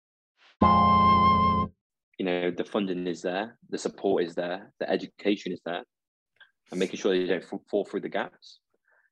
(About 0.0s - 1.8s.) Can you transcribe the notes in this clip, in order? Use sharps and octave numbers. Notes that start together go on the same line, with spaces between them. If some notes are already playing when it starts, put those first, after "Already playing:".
D#1 F2 G#3 C6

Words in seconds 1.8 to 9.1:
you know the funding is there, the support is there, the education is there, and making sure they don't fall through the gaps.